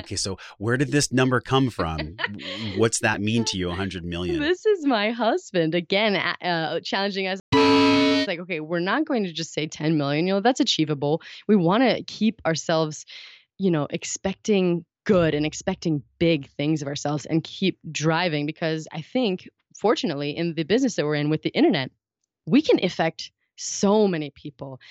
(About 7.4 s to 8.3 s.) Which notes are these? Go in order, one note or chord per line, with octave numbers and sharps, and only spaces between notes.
C#4 A4 D#5 B5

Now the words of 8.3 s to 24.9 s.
Like, okay, we're not going to just say 10 million. You know, that's achievable. We want to keep ourselves, you know, expecting good and expecting big things of ourselves and keep driving because I think, fortunately, in the business that we're in with the internet, we can affect so many people.